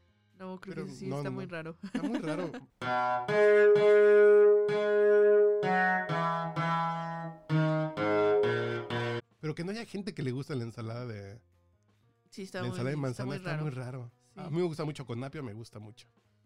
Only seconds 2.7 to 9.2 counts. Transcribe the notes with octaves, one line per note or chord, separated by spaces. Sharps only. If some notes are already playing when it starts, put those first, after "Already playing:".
B2
G#3
G#3
G#3
F#3
E3
E3
D#3
G#2
A#2
A#2